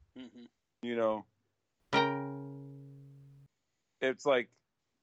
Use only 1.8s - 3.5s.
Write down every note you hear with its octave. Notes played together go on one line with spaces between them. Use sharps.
C#3 A#4 G5 A#5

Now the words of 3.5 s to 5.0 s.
it's like